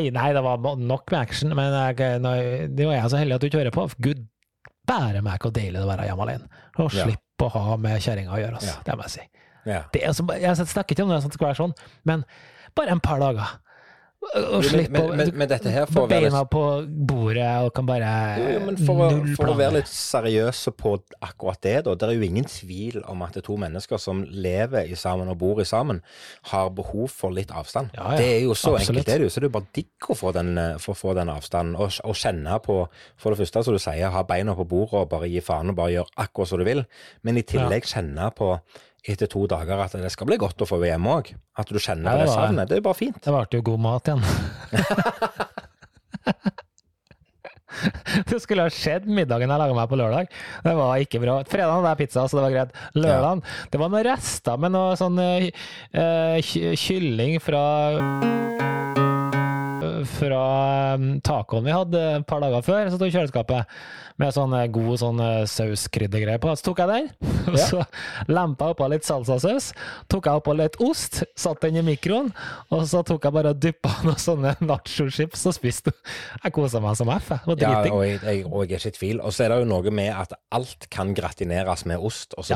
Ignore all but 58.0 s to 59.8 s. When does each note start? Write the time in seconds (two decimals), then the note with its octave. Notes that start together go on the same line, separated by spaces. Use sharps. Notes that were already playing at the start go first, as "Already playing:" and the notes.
Already playing: C#3
58.22 A#3
58.59 C#3
58.96 C#3
59.32 C#3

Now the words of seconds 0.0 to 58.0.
nei, det var nok med action, men jeg, nå, det var jeg så heldig at du ikke hører på. Gud bære meg hvor deilig det er å være hjemme alene. Og Ja. slippe å ha med kjerringa å gjøre, altså. Ja. det må jeg si. Ja. Det er jeg snakker ikke om det som skal være sånn, men bare en par dager. Og Jo, men- men- men- dette her får være- beina på bordet og kan bare Jo, jo, men for, å, for å være litt seriøse på akkurat det, da. Det er jo ingen tvil om at to mennesker som lever i sammen og bor i sammen, har behov for litt avstand. Ja, ja. Det er jo så Absolutt. enkelt, det er jo. Så det er jo bare digg å få den, eh, for å få den avstanden. Og, og kjenne på, for det første, som du sier, ha beina på bordet og bare gi faen og bare gjøre akkurat som du vil. Men i tillegg kjenne på etter to dager at det skal bli godt å få hjemme òg. At du kjenner Ja, det det savnet. Det er bare fint. Det ble jo god mat igjen. Det skulle ha skjedd middagen jeg laga meg på lørdag. Det var ikke bra. Fredag hadde jeg pizza, så det var greit. Lørdag det var noen rester med noe sånn eh, kylling fra,